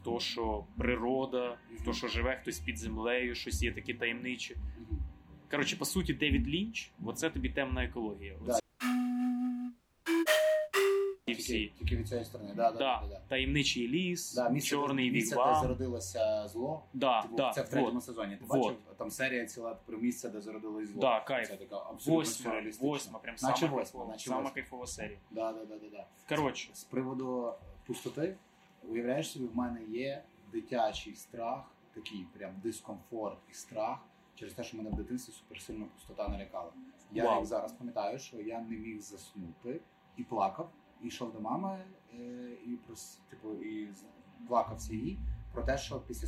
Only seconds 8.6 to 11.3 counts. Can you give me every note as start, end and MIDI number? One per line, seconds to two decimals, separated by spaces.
8.81 9.66 59
10.07 10.22 64
10.26 10.62 75
10.74 11.09 67